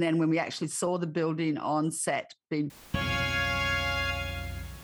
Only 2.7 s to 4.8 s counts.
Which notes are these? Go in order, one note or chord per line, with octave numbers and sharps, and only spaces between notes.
B1 F2 D3 C#5 F5 G#5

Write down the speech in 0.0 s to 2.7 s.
then when we actually saw the building on set being